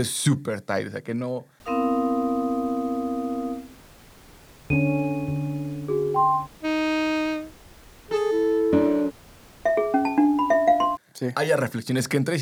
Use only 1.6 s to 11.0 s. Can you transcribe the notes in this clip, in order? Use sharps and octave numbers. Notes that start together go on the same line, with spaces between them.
B3 C4 E4 A#4 F5 D#6
D3 C#4 D#7
D3
F#4 G#4
G5 C6
D#4
G#4 A4
E4
F#2 D4
E5
G#4
C#4
A5
D4
B5
E5
F5
C6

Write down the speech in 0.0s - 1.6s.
súper tight, o sea, que no